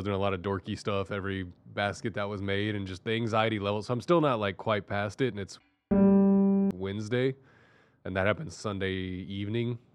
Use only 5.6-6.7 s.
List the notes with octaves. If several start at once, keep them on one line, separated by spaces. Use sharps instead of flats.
G3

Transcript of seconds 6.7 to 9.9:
Wednesday, and that happened Sunday evening,